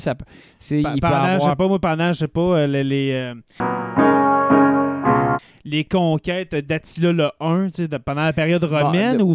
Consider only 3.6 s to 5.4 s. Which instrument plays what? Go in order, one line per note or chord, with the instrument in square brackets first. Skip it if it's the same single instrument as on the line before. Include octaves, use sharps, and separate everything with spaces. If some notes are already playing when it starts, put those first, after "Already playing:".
Already playing: [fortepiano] A#2 F#3 A#3 D#4 [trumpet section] B3
[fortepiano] F#2 C#3 G#3 D#4 A#4 [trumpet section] C#4
[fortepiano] F#2 C#3 G#3 D#4 A#4
[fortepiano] C#2 B2 G#3 [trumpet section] F4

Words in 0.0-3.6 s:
Ça peut, il pendant, je sais pas, moi, pendant, je sais pas, euh, les, les, euh,